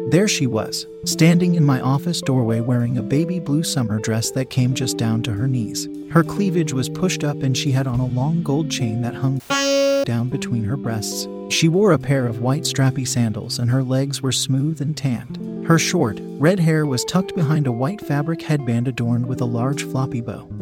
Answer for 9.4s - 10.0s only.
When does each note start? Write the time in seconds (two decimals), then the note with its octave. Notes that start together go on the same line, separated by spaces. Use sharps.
9.50 C#4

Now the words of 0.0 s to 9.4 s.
There she was, standing in my office doorway wearing a baby blue summer dress that came just down to her knees. Her cleavage was pushed up and she had on a long gold chain that hung